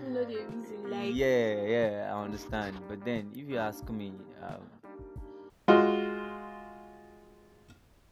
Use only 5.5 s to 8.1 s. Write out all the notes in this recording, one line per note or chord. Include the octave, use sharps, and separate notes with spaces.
G#3 F4 F#4 D#5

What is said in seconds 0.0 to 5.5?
people know the reason, like yeah yeah i understand but then if you ask me um